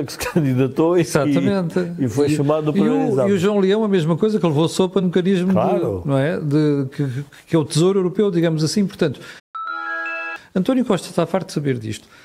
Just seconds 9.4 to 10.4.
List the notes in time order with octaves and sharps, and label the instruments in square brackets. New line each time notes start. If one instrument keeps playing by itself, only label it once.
[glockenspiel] E6
[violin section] E4 B4 E5 G#5 [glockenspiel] F6
[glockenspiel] G#6
E7